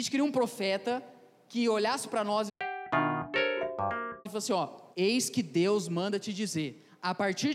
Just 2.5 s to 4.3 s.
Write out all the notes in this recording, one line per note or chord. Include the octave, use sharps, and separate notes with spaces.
G4 F#5
B2 D#3 D4 F4 E5 G#5
G4 A4 A#4 C5 C#5
F#4 E5
G2 D6
A#3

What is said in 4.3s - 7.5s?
e falasse: Ó, eis que Deus manda te dizer, a partir